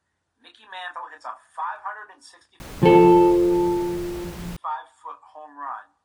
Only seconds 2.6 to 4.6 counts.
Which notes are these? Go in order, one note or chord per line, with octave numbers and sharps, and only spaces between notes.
F3 A4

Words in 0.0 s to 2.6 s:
Mickey Mantle hits a 565